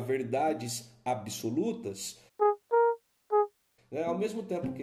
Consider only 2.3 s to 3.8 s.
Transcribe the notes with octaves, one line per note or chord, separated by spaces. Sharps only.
G#4
A#4
G#4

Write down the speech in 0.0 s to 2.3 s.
verdades absolutas.